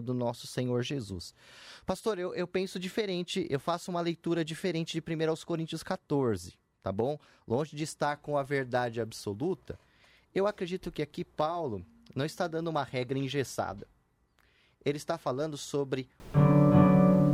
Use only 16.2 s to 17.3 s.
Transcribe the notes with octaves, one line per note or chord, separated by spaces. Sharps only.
D3 F#3 B3 D4
D3 F#3 B3 D4